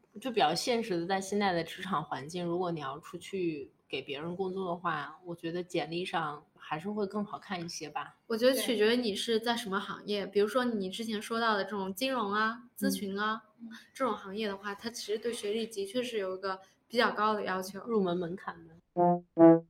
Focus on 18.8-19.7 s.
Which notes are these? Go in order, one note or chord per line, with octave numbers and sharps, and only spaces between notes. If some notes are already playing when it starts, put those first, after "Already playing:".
F3
E3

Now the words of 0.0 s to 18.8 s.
就比较现实的，在现在的职场环境，如果你要出去给别人工作的话，我觉得简历上还是会更好看一些吧。我觉得取决于你是在什么行业，比如说你之前说到的这种金融啊、咨询啊这种行业的话，它其实对学历的确是有一个比较高的要求，入门门槛的。